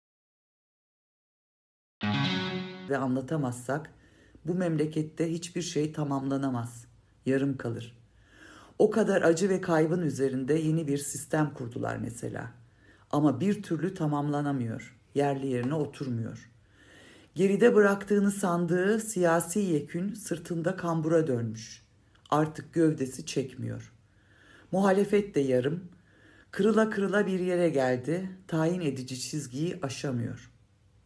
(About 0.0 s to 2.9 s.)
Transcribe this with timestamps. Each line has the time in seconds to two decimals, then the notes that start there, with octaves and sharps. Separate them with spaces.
2.03 G#2
2.14 C#3
2.24 F#3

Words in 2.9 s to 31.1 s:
ve anlatamazsak bu memlekette hiçbir şey tamamlanamaz, yarım kalır. O kadar acı ve kaybın üzerinde yeni bir sistem kurdular mesela. Ama bir türlü tamamlanamıyor, yerli yerine oturmuyor. Geride bıraktığını sandığı siyasi yekün sırtında kambura dönmüş. Artık gövdesi çekmiyor. Muhalefet de yarım, kırıla kırıla bir yere geldi, tayin edici çizgiyi aşamıyor.''